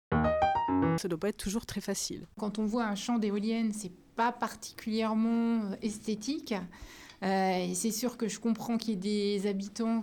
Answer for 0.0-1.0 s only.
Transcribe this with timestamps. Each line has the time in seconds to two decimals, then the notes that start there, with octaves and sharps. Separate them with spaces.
0.12 D#2
0.24 D#5
0.42 G5
0.55 A#5
0.68 F#2
0.82 E3